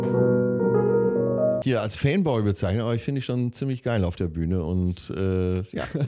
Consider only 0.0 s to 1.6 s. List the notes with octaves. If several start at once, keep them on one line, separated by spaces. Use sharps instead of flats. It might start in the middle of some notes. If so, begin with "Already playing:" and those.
Already playing: B2 G3 A#4
B2 G3
B2 G3 A#4
G#4
A#4
B2 G3 A#4
C#5
C#5
D#5